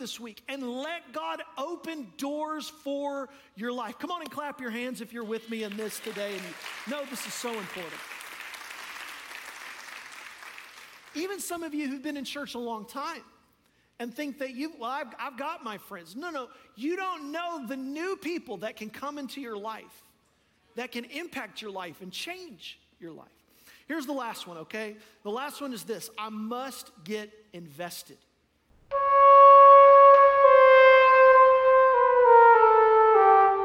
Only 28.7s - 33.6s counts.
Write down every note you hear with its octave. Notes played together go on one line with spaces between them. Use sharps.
C#5
C#5
C5
C5
B4
A#4
A4
G4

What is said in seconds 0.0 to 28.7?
this week and let God open doors for your life. Come on and clap your hands if you're with me in this today and you know this is so important. Even some of you who've been in church a long time and think that you, well, I've, I've got my friends. No, no, you don't know the new people that can come into your life, that can impact your life and change your life. Here's the last one, okay? The last one is this I must get invested.